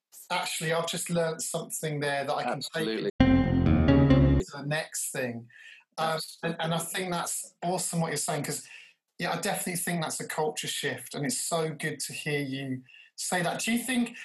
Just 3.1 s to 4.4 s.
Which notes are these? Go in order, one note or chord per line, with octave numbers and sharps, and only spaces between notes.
F1 C4
F1
D#2
C#3 C#4
C#2 C4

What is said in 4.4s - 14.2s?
into the next thing. Um, and, and I think that's awesome what you're saying because yeah, I definitely think that's a culture shift, and it's so good to hear you say that. Do you think?